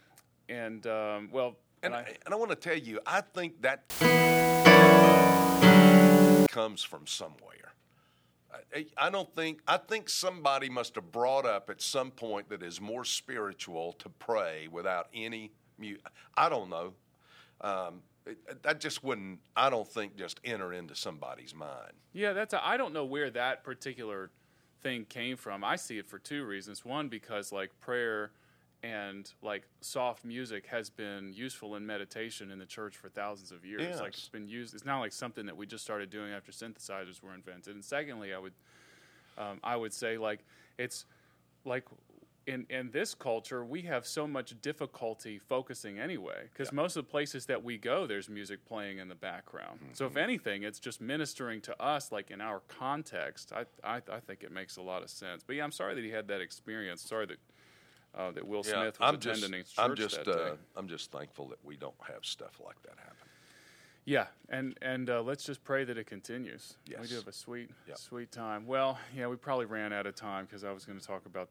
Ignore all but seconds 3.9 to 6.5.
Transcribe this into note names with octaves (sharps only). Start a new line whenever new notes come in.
E3 B3
F#2 E3 E4 C#5 D5
D#5
D3 F#3 G3 C#4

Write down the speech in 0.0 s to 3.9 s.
And um, well, And, and I, and I want to tell you, I think that